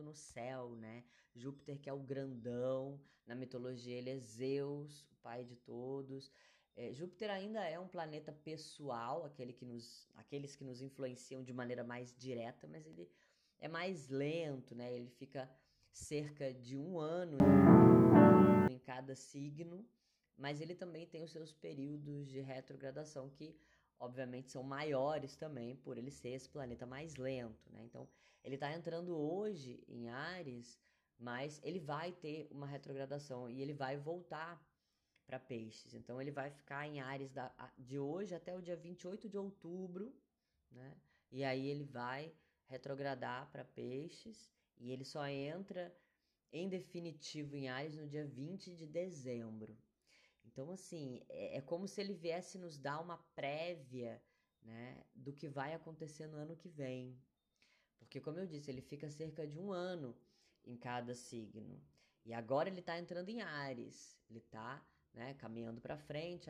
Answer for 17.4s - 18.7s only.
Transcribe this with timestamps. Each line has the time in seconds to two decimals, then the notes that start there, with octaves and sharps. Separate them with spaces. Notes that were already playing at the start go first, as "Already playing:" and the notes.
Already playing: F#2 C#3 G3 D4
17.66 B2 F#3 A3 E4
18.11 G2 F#3 A3 D4